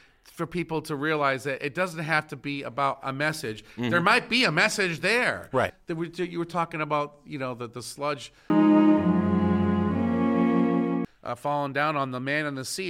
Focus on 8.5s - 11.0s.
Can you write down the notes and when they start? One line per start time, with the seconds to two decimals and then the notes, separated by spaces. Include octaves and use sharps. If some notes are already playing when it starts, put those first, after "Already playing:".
Already playing: F3 G#3 D#4
9.00 F#2 F3 G#3
9.94 F3 A#3 C#4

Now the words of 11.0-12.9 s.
uh, falling down on the man in the sea.